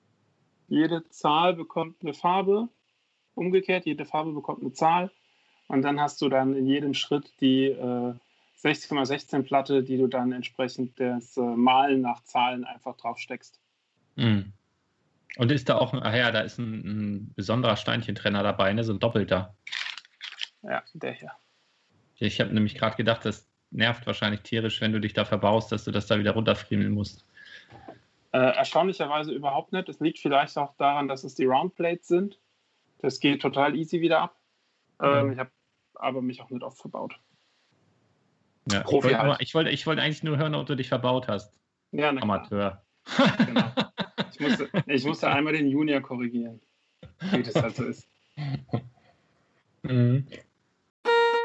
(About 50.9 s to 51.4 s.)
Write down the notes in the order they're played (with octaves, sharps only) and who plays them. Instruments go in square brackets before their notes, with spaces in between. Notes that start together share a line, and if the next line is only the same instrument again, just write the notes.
[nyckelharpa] A#4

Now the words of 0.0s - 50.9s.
Jede Zahl bekommt eine Farbe. Umgekehrt, jede Farbe bekommt eine Zahl. Und dann hast du dann in jedem Schritt die äh, 60,16 Platte, die du dann entsprechend das äh, Malen nach Zahlen einfach draufsteckst. Mhm. Und ist da auch, ach ja, da ist ein, ein besonderer Steinchentrenner dabei, ne? so ein doppelter. Ja, der hier. Ich habe nämlich gerade gedacht, das nervt wahrscheinlich tierisch, wenn du dich da verbaust, dass du das da wieder runterfriemeln musst. Äh, erstaunlicherweise überhaupt nicht. Es liegt vielleicht auch daran, dass es die Roundplates sind. Das geht total easy wieder ab. Ähm, Mhm. ich habe aber mich auch nicht oft verbaut. Ja, ich Profi wollte halt. ich wollte ich wollte eigentlich nur hören, ob du dich verbaut hast. Ja, klar. Amateur. Genau. Ich musste, ich musste einmal den Junior korrigieren, wie das halt so ist. Mhm.